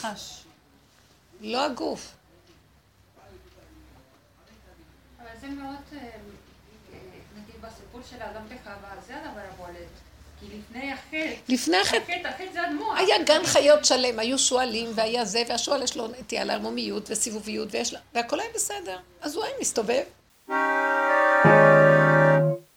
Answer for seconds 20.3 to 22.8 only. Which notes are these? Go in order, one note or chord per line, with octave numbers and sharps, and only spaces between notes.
C#4 D#4 G4
D5
D#3 G#3 F4 C#5